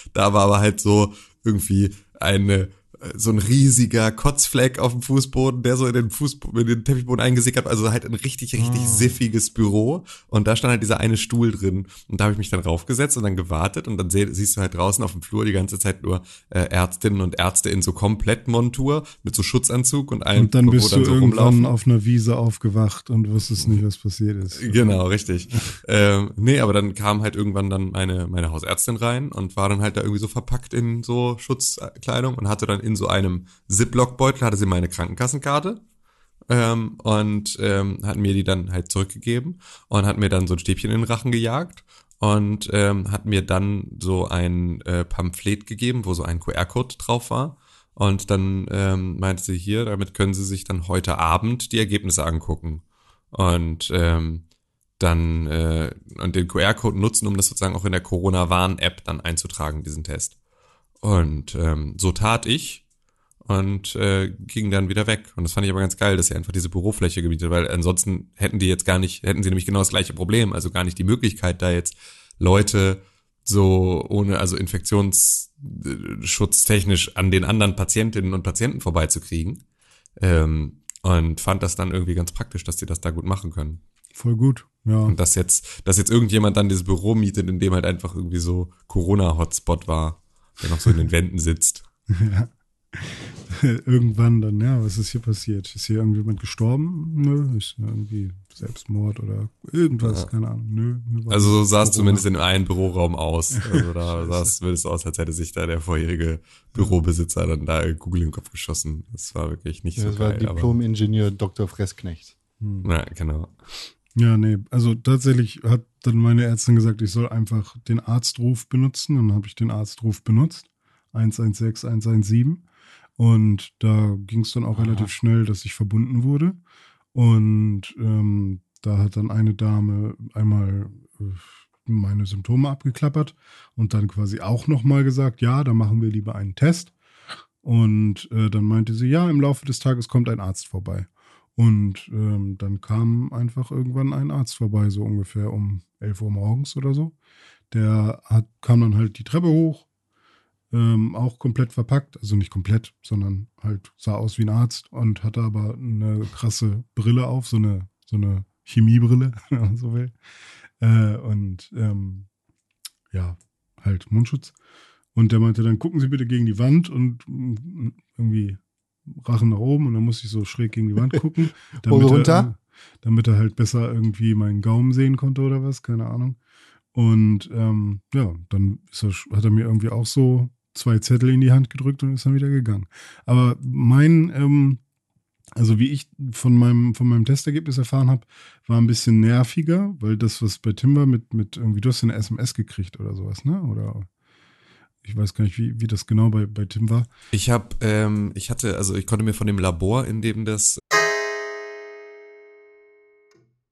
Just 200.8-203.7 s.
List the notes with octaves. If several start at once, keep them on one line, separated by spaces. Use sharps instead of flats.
D#4 G#4 C5 D#5 E5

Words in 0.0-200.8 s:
da war aber halt so irgendwie eine so ein riesiger Kotzfleck auf dem Fußboden, der so in den Fußboden, in den Teppichboden eingesickert hat, also halt ein richtig, richtig oh. siffiges Büro. Und da stand halt dieser eine Stuhl drin. Und da habe ich mich dann raufgesetzt und dann gewartet und dann seh, siehst du halt draußen auf dem Flur die ganze Zeit nur äh, Ärztinnen und Ärzte in so Komplettmontur mit so Schutzanzug und allem. Und dann bist dann du so irgendwann rumlaufen. auf einer Wiese aufgewacht und wusstest nicht, was passiert ist. Genau, richtig. ähm, nee, aber dann kam halt irgendwann dann meine, meine Hausärztin rein und war dann halt da irgendwie so verpackt in so Schutzkleidung und hatte dann in so einem Ziploc-Beutel hatte sie meine Krankenkassenkarte ähm, und ähm, hat mir die dann halt zurückgegeben und hat mir dann so ein Stäbchen in den Rachen gejagt und ähm, hat mir dann so ein äh, Pamphlet gegeben, wo so ein QR-Code drauf war. Und dann ähm, meinte sie hier, damit können Sie sich dann heute Abend die Ergebnisse angucken. Und ähm, dann äh, und den QR-Code nutzen, um das sozusagen auch in der Corona-Warn-App dann einzutragen, diesen Test. Und ähm, so tat ich und äh, ging dann wieder weg. Und das fand ich aber ganz geil, dass sie einfach diese Bürofläche gebietet, weil ansonsten hätten die jetzt gar nicht, hätten sie nämlich genau das gleiche Problem, also gar nicht die Möglichkeit, da jetzt Leute so ohne, also infektionsschutztechnisch an den anderen Patientinnen und Patienten vorbeizukriegen. Ähm, und fand das dann irgendwie ganz praktisch, dass die das da gut machen können. Voll gut, ja. Und dass jetzt, dass jetzt irgendjemand dann dieses Büro mietet, in dem halt einfach irgendwie so Corona-Hotspot war, der noch so in den Wänden sitzt. ja. Irgendwann dann, ja, was ist hier passiert? Ist hier irgendjemand gestorben? Nö, ist irgendwie Selbstmord oder irgendwas, Ja. keine Ahnung. Nö. war Also so sah es zumindest in einem Büroraum aus. Also da sah es würde es aus, als hätte sich da der vorherige Bürobesitzer dann da Google in den Kopf geschossen. Das war wirklich nicht so das war geil. aber, Diplom-Ingenieur Dr. Fressknecht. ja, genau. Ja, nee, also tatsächlich hat dann meine Ärztin gesagt, ich soll einfach den Arztruf benutzen. Dann habe ich den Arztruf benutzt. 116, 117. Und da ging es dann auch Aha. relativ schnell, dass ich verbunden wurde. Und ähm, da hat dann eine Dame einmal äh, meine Symptome abgeklappert und dann quasi auch nochmal gesagt, ja, da machen wir lieber einen Test. Und äh, dann meinte sie, ja, im Laufe des Tages kommt ein Arzt vorbei. Und ähm, dann kam einfach irgendwann ein Arzt vorbei, so ungefähr um 11 Uhr morgens oder so. Der hat, kam dann halt die Treppe hoch, ähm, auch komplett verpackt, also nicht komplett, sondern halt sah aus wie ein Arzt und hatte aber eine krasse Brille auf, so eine, so eine Chemiebrille, wenn man so will. Äh, und ähm, ja, halt Mundschutz. Und der meinte dann, gucken Sie bitte gegen die Wand und mm, irgendwie Rachen nach oben und dann musste ich so schräg gegen die Wand gucken. Hose er, runter? damit er halt besser irgendwie meinen Gaumen sehen konnte oder was, keine Ahnung. Und ähm, ja, dann er, hat er mir irgendwie auch so zwei Zettel in die Hand gedrückt und ist dann wieder gegangen. Aber mein, ähm, also wie ich von meinem, von meinem Testergebnis erfahren habe, war ein bisschen nerviger, weil das, was bei Tim war, mit, mit irgendwie, du hast eine SMS gekriegt oder sowas, ne? Oder ich weiß gar nicht, wie, wie das genau bei, bei Tim war. Ich habe, ähm, ich hatte, also ich konnte mir von dem Labor, in dem das